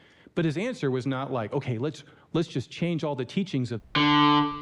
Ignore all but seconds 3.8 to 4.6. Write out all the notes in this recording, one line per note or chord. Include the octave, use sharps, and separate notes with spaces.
D3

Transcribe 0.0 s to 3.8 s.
But his answer was not like, okay, let's, let's just change all the teachings of